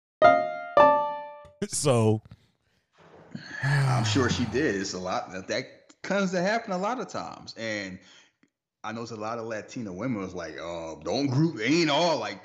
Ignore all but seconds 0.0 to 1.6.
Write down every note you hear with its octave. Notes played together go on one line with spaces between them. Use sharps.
D#5 F5
D5 A5